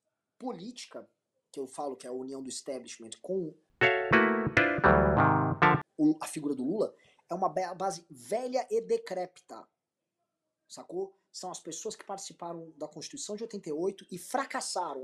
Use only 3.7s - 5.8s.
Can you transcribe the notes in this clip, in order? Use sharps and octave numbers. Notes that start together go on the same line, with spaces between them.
F#4 A4 C#5 E5 F5
A3 A#3 E4 F#4 B4
D4 E4 F4 B4 C5
D2 E3 F#3 G3
G#2 C3 D#3
D3 F3 A4 A#4 E5 A5